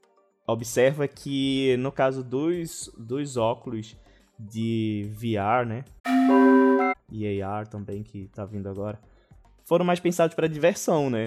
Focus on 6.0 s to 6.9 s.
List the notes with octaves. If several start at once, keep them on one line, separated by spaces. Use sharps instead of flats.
C4 F5
G4 C#5 B5
F#5 E6 C7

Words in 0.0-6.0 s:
observo é que, no caso dos, dos óculos de VR, né?